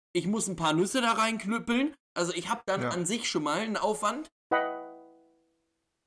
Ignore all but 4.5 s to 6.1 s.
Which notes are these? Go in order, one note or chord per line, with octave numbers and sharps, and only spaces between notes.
E4 B4 D#5 F#5 G5 B5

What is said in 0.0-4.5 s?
Ich muss ein paar Nüsse da reinknüppeln. Also ich habe dann Ja. an sich schon mal einen Aufwand